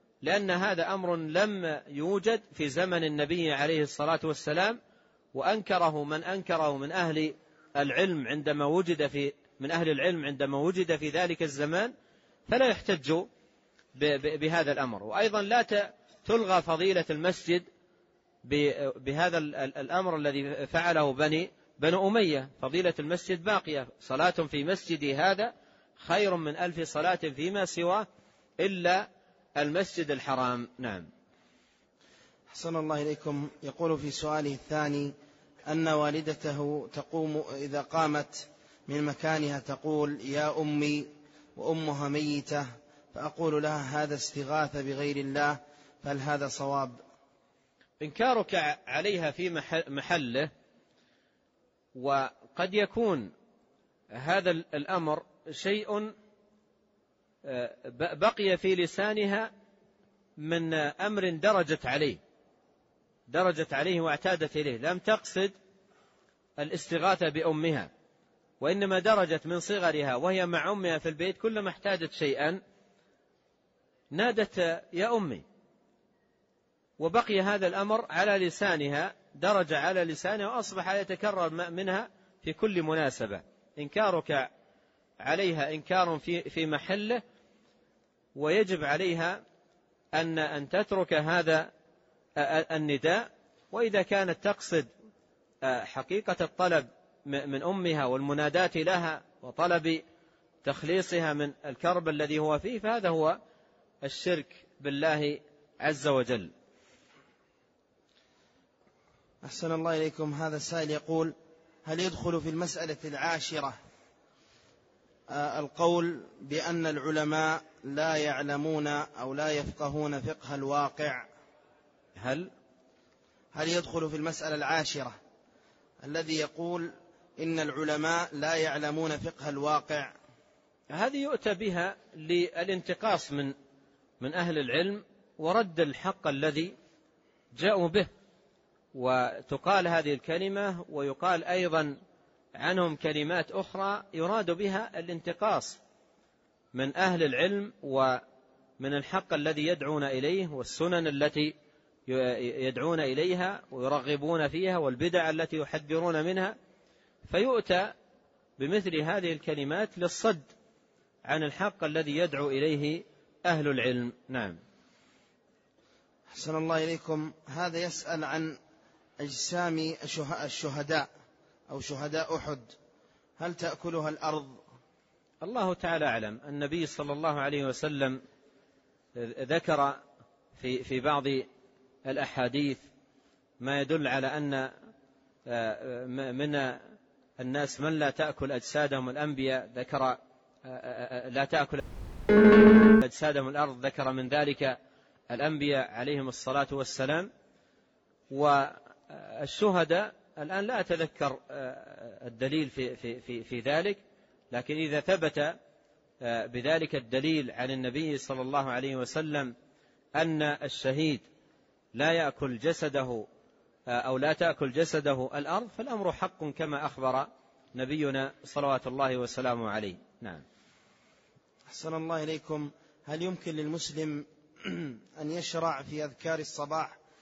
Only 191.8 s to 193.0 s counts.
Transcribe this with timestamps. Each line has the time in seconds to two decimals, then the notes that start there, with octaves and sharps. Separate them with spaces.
192.29 G#3
192.37 A3
192.44 G#3
192.52 A3
192.60 G#3
192.67 A3
192.75 G#3
192.83 A3